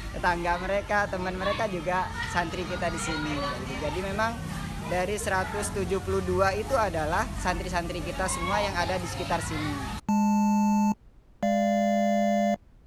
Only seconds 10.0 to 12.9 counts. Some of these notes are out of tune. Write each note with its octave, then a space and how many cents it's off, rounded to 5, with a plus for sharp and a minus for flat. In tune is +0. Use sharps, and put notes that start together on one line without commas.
G#3 -10 A5 +0
G#3 -10 D5 +0 F5 -25